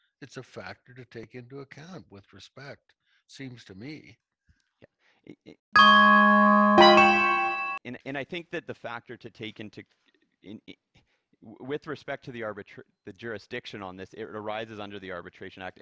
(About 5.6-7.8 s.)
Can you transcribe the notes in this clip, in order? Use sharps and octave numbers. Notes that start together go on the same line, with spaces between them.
G#3 C#6 D#6 G#6
F4 D#5 G5 B5
G5 C#6 E7